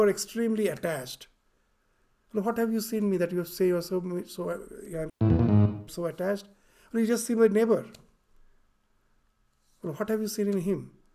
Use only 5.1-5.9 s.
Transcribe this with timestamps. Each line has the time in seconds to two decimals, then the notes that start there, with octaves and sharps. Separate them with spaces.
5.21 A2
5.30 E2
5.39 A#2
5.49 G#2